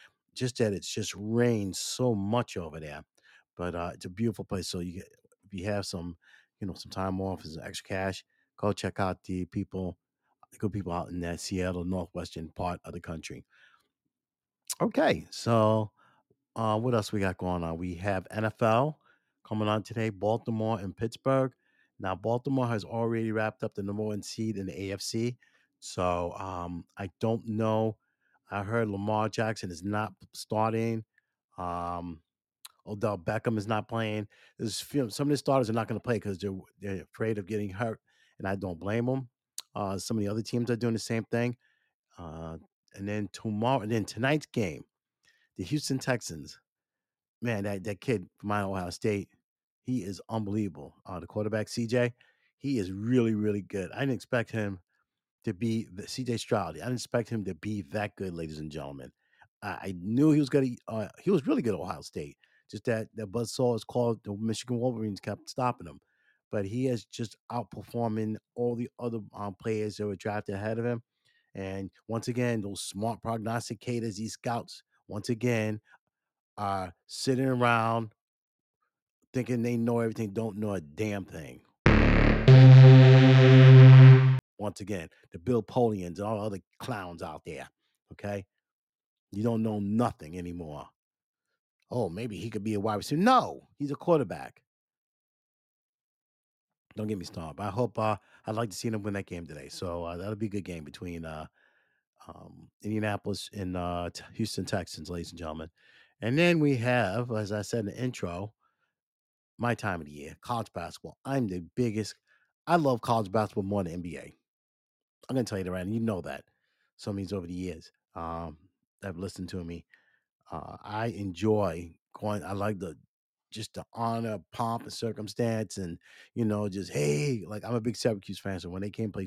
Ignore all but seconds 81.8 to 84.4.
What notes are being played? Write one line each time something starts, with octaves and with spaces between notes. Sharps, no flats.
D1
C3